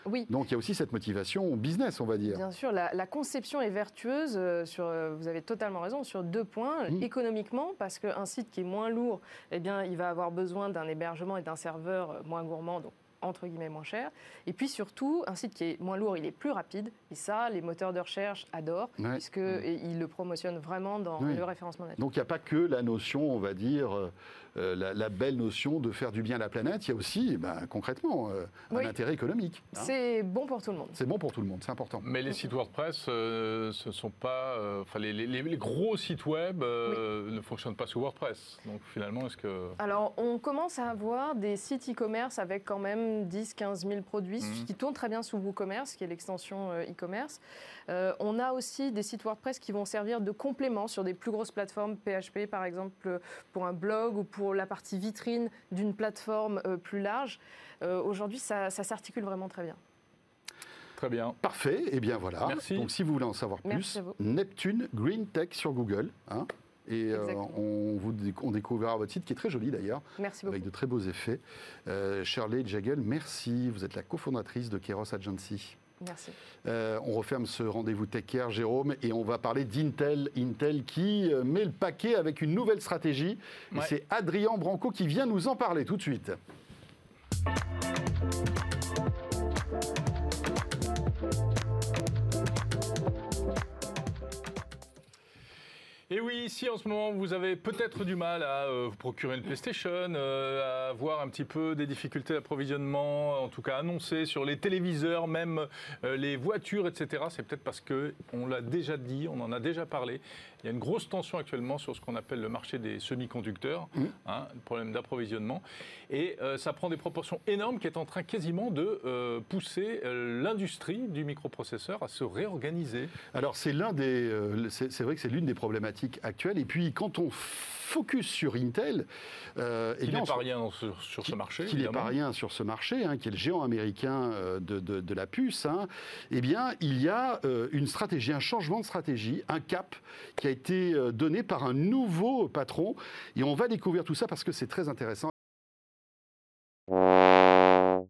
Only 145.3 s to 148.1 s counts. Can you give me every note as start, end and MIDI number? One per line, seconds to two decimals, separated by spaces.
146.90 147.98 42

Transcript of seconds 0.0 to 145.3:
Oui. Donc il y a aussi cette motivation business, on va dire. Bien sûr, la, conception est vertueuse, sur, vous avez totalement raison, sur deux points. Mmh. Économiquement, parce qu'un site qui est moins lourd, eh bien, il va avoir besoin d'un hébergement et d'un serveur moins gourmand, donc entre guillemets moins cher. Et puis surtout, un site qui est moins lourd, il est plus rapide. Et ça, les moteurs de recherche adorent, puisqu'ils le promotionnent vraiment dans le référencement naturel. Donc il n'y a pas que la notion, on va dire, euh, euh, la, belle notion de faire du bien à la planète, il y a aussi, ben, concrètement, euh, un intérêt économique. Hein. C'est bon pour tout le monde. C'est bon pour tout le monde, c'est important. Mais les sites WordPress, ce sont pas... Enfin, les, les, gros sites web ne fonctionnent pas sous WordPress. Donc finalement, est-ce que... Alors, on commence à avoir des sites e-commerce avec quand même 10, 15 000 produits mhm. qui tournent très bien sous WooCommerce, qui est l'extension euh, e-commerce. Euh, on a aussi des sites WordPress qui vont servir de complément sur des plus grosses plateformes, PHP par exemple, pour un blog ou pour la partie vitrine d'une plateforme euh, plus large. Aujourd'hui, ça, s'articule vraiment très bien. Très bien. Parfait. Et eh bien voilà. Merci. Donc si vous voulez en savoir plus, Neptune Green Tech sur Google. Hein et euh, on, vous, on découvrira votre site qui est très joli d'ailleurs. Merci beaucoup. Avec de très beaux effets. Euh, Shirley Jagel, merci. Vous êtes la cofondatrice de Keros Agency. Merci. Euh, on referme ce rendez-vous Tech Care, Jérôme, et on va parler d'Intel. Intel qui euh, met le paquet avec une nouvelle stratégie. C'est Adrien Branco qui vient nous en parler tout de suite. Et oui, ici en ce moment, vous avez peut-être du mal à euh, vous procurer une PlayStation, euh, à avoir un petit peu des difficultés d'approvisionnement, en tout cas annoncées sur les téléviseurs, même euh, les voitures, etc. C'est peut-être parce que on l'a déjà dit, on en a déjà parlé. Il y a une grosse tension actuellement sur ce qu'on appelle le marché des semi-conducteurs, mmh. hein, le problème d'approvisionnement, et ça prend des proportions énormes qui est en train quasiment de pousser l'industrie du microprocesseur à se réorganiser. Alors c'est l'un des, c'est vrai que c'est l'une des problématiques actuelle. Et puis, quand on focus sur Intel. Euh, qui n'est pas rien sur, ce marché. Qui n'est pas rien sur ce marché, hein, qui est le géant américain euh, de, de, la puce. Hein, eh bien, il y a euh, une stratégie, un changement de stratégie, un cap qui a été euh, donné par un nouveau patron. Et on va découvrir tout ça parce que c'est très intéressant.